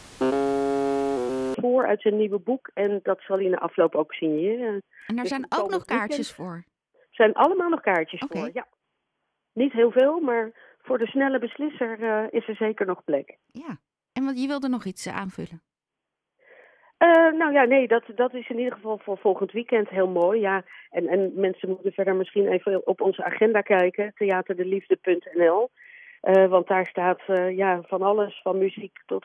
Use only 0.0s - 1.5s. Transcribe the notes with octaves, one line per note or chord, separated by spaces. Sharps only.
C3
C#3
B2
C3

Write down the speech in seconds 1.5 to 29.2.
voor uit zijn nieuwe boek en dat zal hij in de afloop ook signeren. En daar dus zijn ook nog kaartjes voor? Er zijn allemaal nog kaartjes okay. voor, ja. Niet heel veel, maar voor de snelle beslisser uh, is er zeker nog plek. Ja, en want je wilde nog iets uh, aanvullen? Uh, nou ja, nee, dat, dat is in ieder geval voor volgend weekend heel mooi. Ja. En, en mensen moeten verder misschien even op onze agenda kijken, theaterdeliefde.nl. Uh, want daar staat uh, ja, van alles, van muziek tot